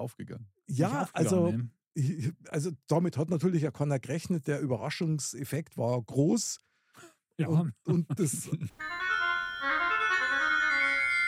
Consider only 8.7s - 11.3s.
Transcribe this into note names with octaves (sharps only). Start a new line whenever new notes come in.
D#4 A6
F4
F#4 F#6
A4 F6
F4
C#4
D#4
F4
A4
A4 F#6
F#4
A6
C4
C#4 F#6
D#4 F6
D#4 F#6
D#4 A6
C#4 C7
C#4 C#7
C7
C#7
C7